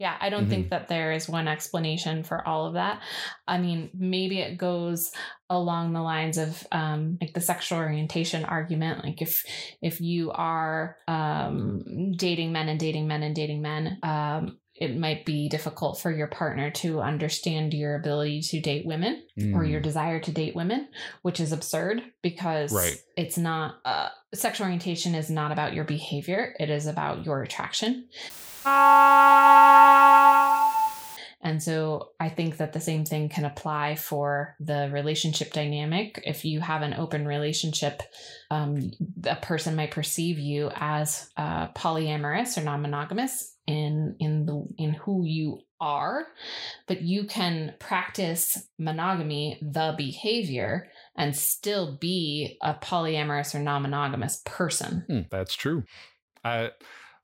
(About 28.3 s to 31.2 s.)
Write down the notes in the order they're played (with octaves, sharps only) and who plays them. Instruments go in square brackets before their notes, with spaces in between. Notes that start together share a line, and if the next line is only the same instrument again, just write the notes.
[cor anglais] C#4 [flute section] A5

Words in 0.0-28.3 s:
Yeah, I don't mm-hmm. think that there is one explanation for all of that. I mean, maybe it goes along the lines of um, like the sexual orientation argument. Like if if you are um, dating men and dating men and dating men, um, it might be difficult for your partner to understand your ability to date women mm. or your desire to date women, which is absurd because right. it's not uh, sexual orientation is not about your behavior, it is about your attraction.